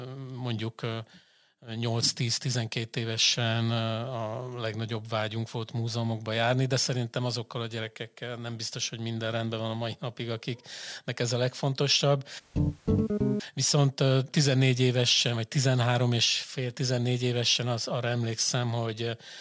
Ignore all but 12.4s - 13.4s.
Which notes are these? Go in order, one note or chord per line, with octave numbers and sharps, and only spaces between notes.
F1 F2 D3
A1 G2 D3 A3
A3
G#3
C3 G#3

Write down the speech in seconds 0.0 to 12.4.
mondjuk 8-10-12 évesen a legnagyobb vágyunk volt múzeumokba járni, de szerintem azokkal a gyerekekkel nem biztos, hogy minden rendben van a mai napig, akiknek ez a legfontosabb.